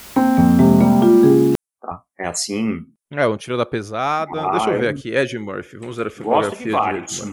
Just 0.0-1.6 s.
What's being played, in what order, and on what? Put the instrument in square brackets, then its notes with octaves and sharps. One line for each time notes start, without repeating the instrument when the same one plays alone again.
[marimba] A#3 [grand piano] C4
[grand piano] F2 [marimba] A#3
[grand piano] C3 [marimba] G#3
[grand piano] G3 [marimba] A#3
[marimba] F4 [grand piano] G4
[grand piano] C#3 [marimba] G#4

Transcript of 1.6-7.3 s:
Tá? É assim, É, um tiro da pesada. Ah, Deixa eu ver aqui, Ed Murphy. Vamos ver a gosto filmografia de vários, Murphy.